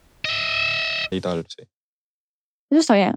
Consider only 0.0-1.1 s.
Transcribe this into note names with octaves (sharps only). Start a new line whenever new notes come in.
D#5 E5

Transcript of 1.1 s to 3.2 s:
y tal, sí. Eso está bien.